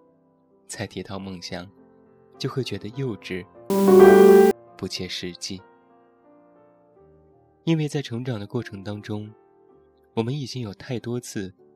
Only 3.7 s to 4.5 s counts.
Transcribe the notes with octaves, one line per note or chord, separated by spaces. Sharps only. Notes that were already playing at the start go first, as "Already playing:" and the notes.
Already playing: G3
F#4
A3 G4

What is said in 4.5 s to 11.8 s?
不切实际。因为在成长的过程当中，我们已经有太多次